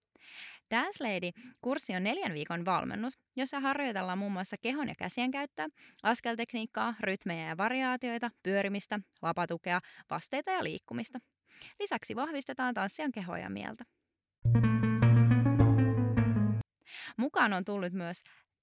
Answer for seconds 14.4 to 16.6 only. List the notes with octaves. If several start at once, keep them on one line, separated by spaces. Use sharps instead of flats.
A#2
A#3
A3
A3
A#2 A#3
A#3
B3
C#4
A2 C#4
C4
B3
A2 A#3
G#3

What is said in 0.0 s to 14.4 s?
Dance Lady-kurssi on neljän viikon valmennus, jossa harjoitellaan muun muassa kehon ja käsien käyttöä, askeltekniikkaa, rytmejä ja variaatioita, pyörimistä, lapatukea, vasteita ja liikkumista. Lisäksi vahvistetaan tanssijan kehoa ja mieltä.